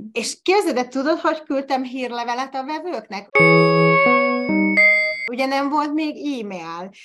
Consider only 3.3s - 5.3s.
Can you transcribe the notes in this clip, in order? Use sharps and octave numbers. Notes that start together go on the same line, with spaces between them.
E3 G#4 C#5 C#7
B3
G3 D#4
D#5 C7